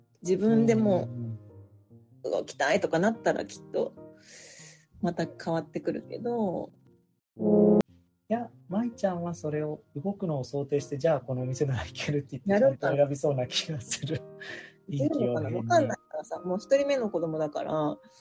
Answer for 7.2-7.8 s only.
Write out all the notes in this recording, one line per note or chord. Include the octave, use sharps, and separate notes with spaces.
A2 F3 G#3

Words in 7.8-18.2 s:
いや、舞ちゃんはそれを動くのを想定して、じゃあこのお店なら行けるって言って、ちゃんと選びそうな気がする。いけるのかなわかんない。からさ、もう一人目の子供だから、う